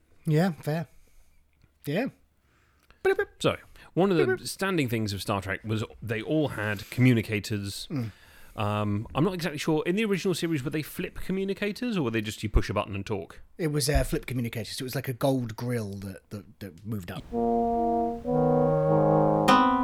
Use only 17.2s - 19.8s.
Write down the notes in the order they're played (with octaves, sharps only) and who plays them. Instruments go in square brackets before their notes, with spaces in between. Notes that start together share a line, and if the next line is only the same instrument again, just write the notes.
[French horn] A#2 [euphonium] A#3
[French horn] E4
[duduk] D#3 [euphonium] B3 [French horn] C#5
[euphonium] G#2
[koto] B3 C4